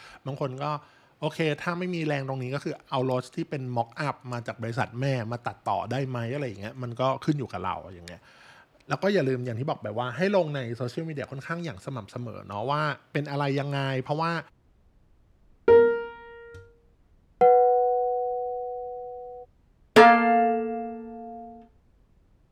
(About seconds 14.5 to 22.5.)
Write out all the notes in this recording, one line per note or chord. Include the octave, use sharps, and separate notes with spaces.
A#4
B4 F#5
A#3 A4 F5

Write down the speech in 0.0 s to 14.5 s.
บางคนก็ โอเค ถ้าไม่มีแรงตรงนี้ก็คือเอารถที่เป็น mock up มาจากบริษัทแม่มาตัดต่อได้ไหมอะไรอย่างเงี้ยมันก็ขึ้นอยู่กับเราอย่างเงี้ย แล้วก็อย่าลืมอย่างที่บอกไปว่าให้ลงในโซเชียลมีเดียค่อนข้างอย่างสม่ำเสมอเนาะว่าเป็นอะไรยังไง เพราะว่า